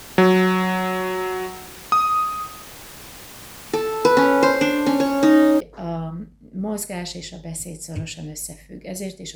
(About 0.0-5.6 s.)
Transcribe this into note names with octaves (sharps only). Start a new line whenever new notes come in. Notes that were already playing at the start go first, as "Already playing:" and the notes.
F#3
D#6
A4
B4
C#4
C5
D4
C#4
C#5
D#4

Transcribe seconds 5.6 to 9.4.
a mozgás és a beszéd szorosan összefügg. Ezért is